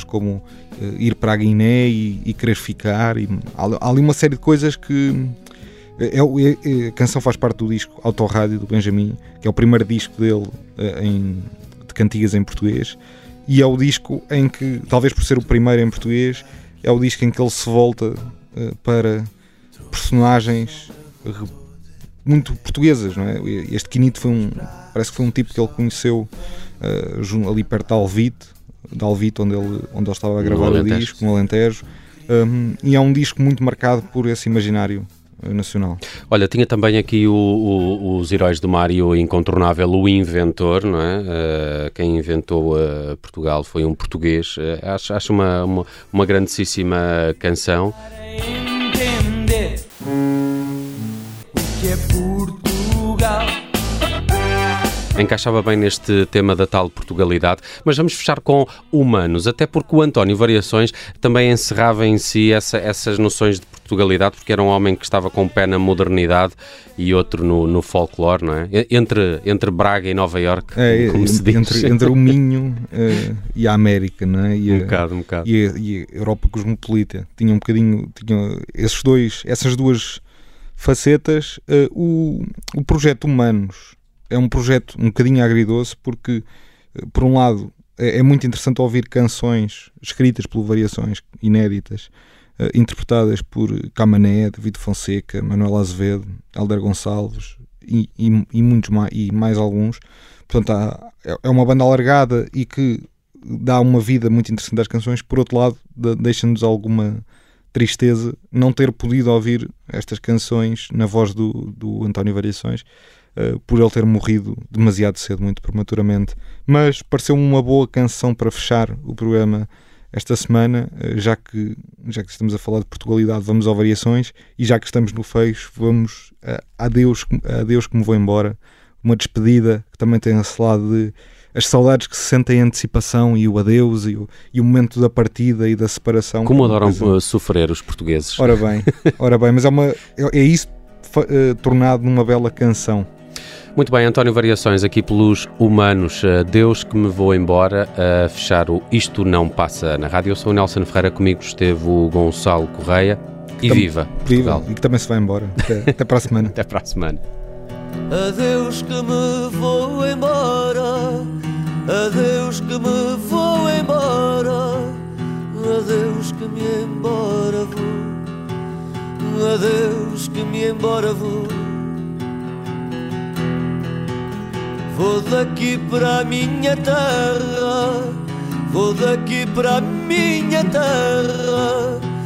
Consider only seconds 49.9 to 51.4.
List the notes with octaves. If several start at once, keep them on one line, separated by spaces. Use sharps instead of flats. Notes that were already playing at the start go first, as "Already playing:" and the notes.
C#3
A2